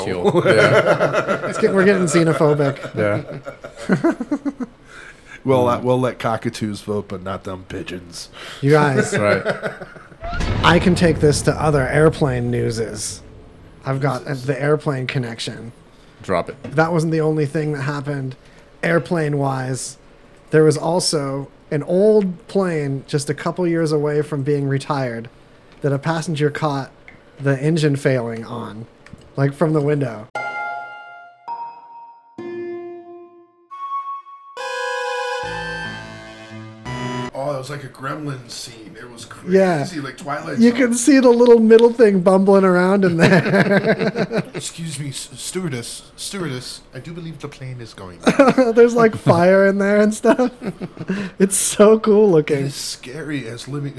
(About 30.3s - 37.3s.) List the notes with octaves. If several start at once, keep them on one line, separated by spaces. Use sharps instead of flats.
F5 G#5
A#5
F4
C#6
B4 C5 G#5
A1 A5 G6
A2
C2 B2 B5